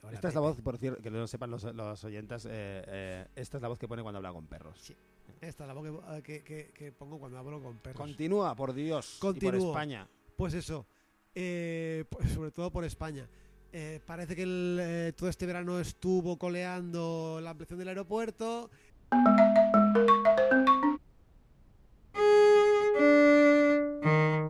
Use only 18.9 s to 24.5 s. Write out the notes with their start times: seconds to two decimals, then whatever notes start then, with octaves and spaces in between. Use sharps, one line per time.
19.12 B3
19.26 G#3
19.38 E5
19.56 E5
19.74 G#3
19.95 A#4
20.08 C#6
20.25 E5
20.38 C5
20.51 C4
20.67 C#6
20.83 D4
22.17 G#4
22.96 D4
24.04 D#3